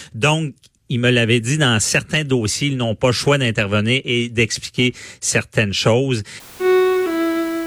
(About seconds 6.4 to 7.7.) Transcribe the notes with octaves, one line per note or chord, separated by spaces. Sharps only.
F#4
E4